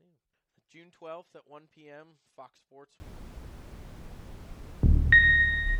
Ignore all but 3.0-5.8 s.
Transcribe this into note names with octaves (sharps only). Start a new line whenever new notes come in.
D1
A#6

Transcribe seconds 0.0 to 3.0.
new. June 12th at 1 p.m. Fox Sports